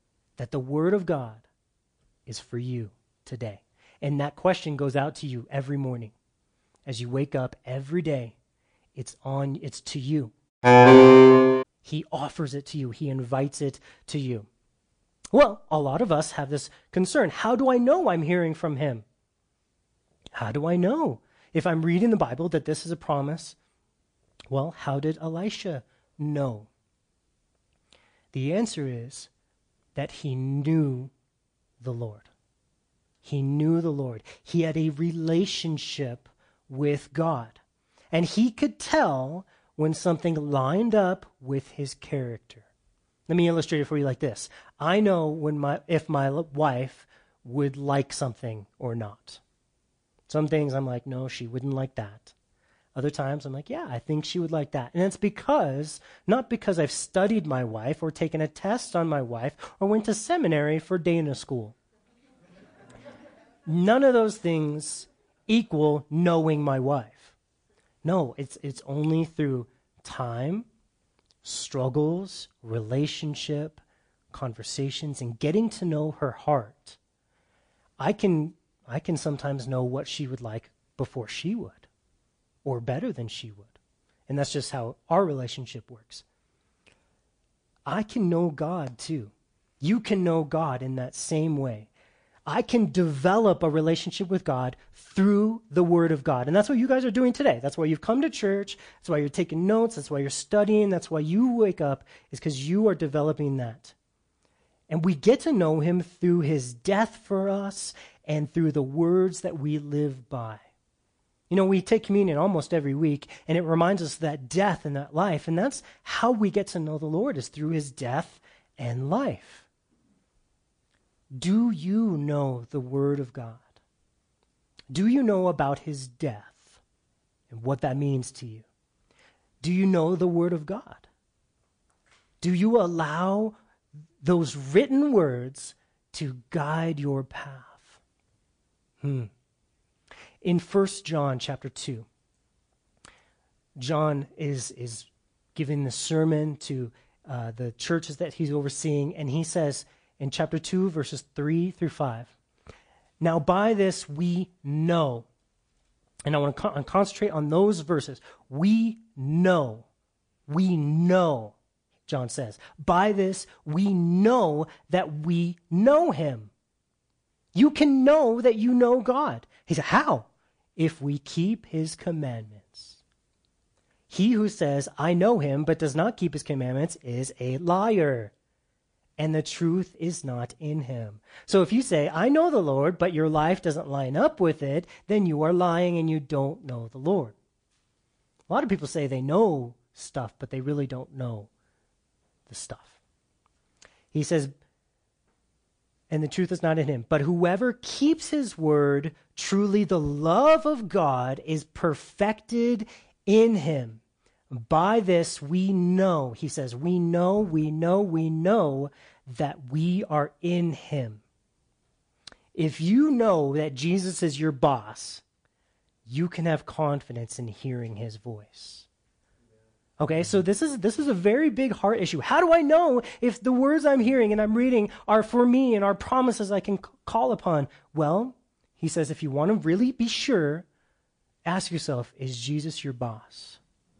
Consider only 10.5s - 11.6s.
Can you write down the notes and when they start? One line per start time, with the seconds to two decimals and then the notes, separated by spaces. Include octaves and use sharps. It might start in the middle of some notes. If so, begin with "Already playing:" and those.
10.65 B2
10.86 C3